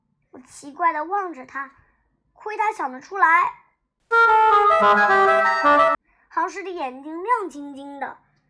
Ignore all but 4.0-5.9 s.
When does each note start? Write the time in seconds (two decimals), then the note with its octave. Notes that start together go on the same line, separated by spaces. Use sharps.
4.12 A#4
4.28 A4
4.51 G#4
4.70 E5
4.81 G#3
4.97 G#5
5.09 G4
5.27 E5
5.45 A#5
5.64 D4
5.78 E5